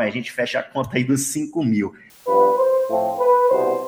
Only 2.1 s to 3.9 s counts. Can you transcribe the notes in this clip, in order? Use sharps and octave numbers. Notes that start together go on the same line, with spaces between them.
G2 F3 B3 B4
C5
A2 F3 A3 C4
B4
C2 B2 B3 C5